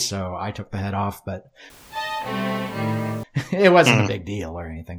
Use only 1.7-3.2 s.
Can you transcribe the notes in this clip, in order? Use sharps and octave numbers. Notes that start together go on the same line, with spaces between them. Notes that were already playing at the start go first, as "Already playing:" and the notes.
D#5 A5
B2 G3 A3 C4
A2 D#3 G3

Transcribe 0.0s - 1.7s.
So I took the head off, but